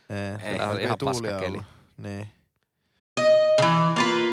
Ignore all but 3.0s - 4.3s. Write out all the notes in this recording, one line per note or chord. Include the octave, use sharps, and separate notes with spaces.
D#5
C#3 E3
A#3 F4 B4